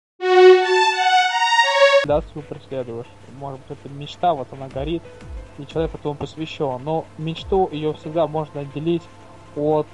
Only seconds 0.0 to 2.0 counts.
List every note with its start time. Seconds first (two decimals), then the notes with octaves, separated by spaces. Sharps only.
0.19 F#4
0.58 A5
0.90 F#5
1.27 A#5
1.62 C#5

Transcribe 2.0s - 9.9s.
да, свою преследуешь. Может быть, это мечта, вот она горит, и человек этому посвящен. Но мечту ее всегда можно отделить от